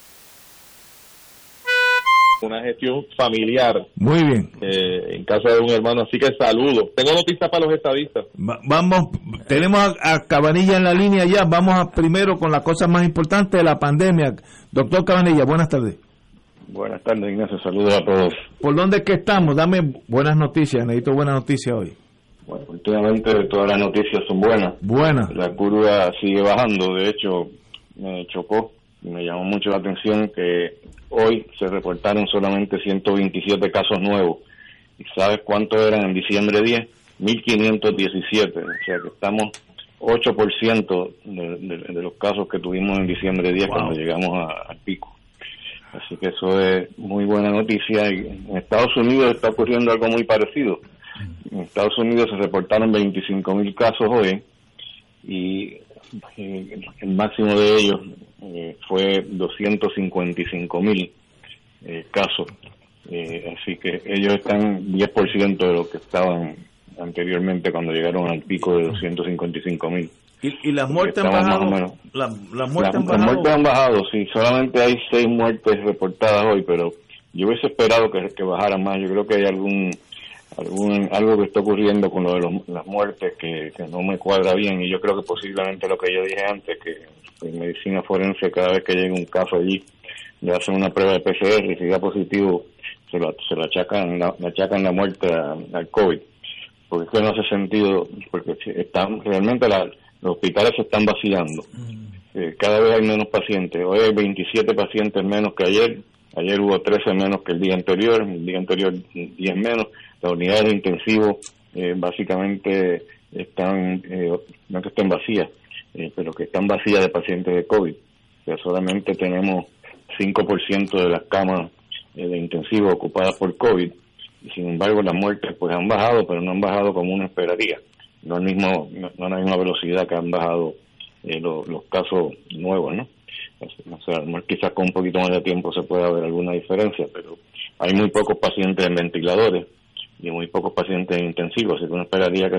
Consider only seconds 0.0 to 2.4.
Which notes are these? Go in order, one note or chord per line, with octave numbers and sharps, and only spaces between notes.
B4
C6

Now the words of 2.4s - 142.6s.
una gestión familiar Muy bien. eh, en casa de un hermano. Así que saludos. Tengo noticias para los estadistas. Va- vamos, tenemos a, a Cabanilla en la línea ya. Vamos a, primero con la cosa más importante de la pandemia. Doctor Cabanilla, buenas tardes. Buenas tardes, Ignacio. Saludos a todos. ¿Por dónde es que estamos? Dame buenas noticias. Necesito buenas noticias hoy. Bueno, últimamente todas las noticias son buenas. Buenas. La curva sigue bajando, de hecho me chocó, me llamó mucho la atención que hoy se reportaron solamente 127 casos nuevos. ¿Y sabes cuántos eran en diciembre 10? 1517, o sea que estamos 8% de, de, de los casos que tuvimos en diciembre 10 Wow. cuando llegamos a- al pico. Así que eso es muy buena noticia. Y en Estados Unidos está ocurriendo algo muy parecido. En Estados Unidos se reportaron 25 mil casos hoy y eh, el máximo de ellos eh, fue 255 mil eh, casos. Eh, así que ellos están 10% de lo que estaban anteriormente cuando llegaron al pico de 255 mil. ¿Y, y las muertes han bajado? La- las muertes Las han las bajado. muertes han bajado, sí, solamente hay seis muertes reportadas hoy, pero yo hubiese esperado que, que bajaran más. Yo creo que hay algún, algún algo que está ocurriendo con lo de los- las muertes que, que no me cuadra bien y yo creo que posiblemente lo que yo dije antes, que en medicina forense cada vez que llega un caso allí le hacen una prueba de PCR y si da positivo se lo, se lo achacan, la, achacan la muerte a- al COVID porque es que no hace sentido, porque están realmente la- los hospitales se están vaciando. Eh, cada vez hay menos pacientes. Hoy hay 27 pacientes menos que ayer. Ayer hubo 13 menos que el día anterior. El día anterior 10 menos. Las unidades de intensivo eh, básicamente están, eh, no que estén vacías, eh, pero que están vacías de pacientes de COVID. Sea, solamente tenemos 5% de las camas eh, de intensivo ocupadas por COVID y sin embargo las muertes pues han bajado pero no han bajado como uno esperaría. No mismo no, no a la misma velocidad que han bajado lo- los casos nuevos no o quizás con un poquito más de tiempo se pueda ver alguna diferencia pero hay muy pocos pacientes en ventiladores y muy pocos pacientes intensivos así que uno esperaría que